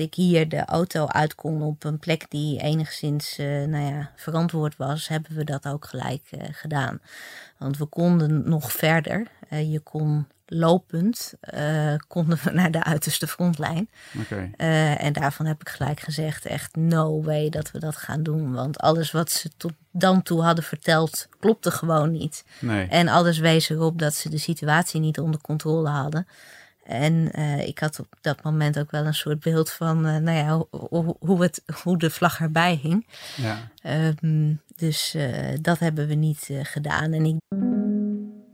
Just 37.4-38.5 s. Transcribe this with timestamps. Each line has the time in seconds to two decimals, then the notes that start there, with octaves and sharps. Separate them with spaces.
37.52 G3
37.62 B3
37.72 G#3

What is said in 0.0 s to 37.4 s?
ik hier de auto uit kon op een plek die enigszins eh, nou ja, verantwoord was, hebben we dat ook gelijk eh, gedaan. Want we konden nog verder. Eh, je kon lopend, eh, konden we naar de uiterste frontlijn. Eh, en daarvan heb ik gelijk gezegd, echt no way dat we dat gaan doen. Want alles wat ze tot dan toe hadden verteld, klopte gewoon niet. Nee. En alles wees erop dat ze de situatie niet onder controle hadden. En eh, ik had op dat moment ook wel een soort beeld van, eh, nou ja, hoe, het, hoe de vlag erbij hing. Ja. Ehm, dus eh, dat hebben we niet gedaan. En ik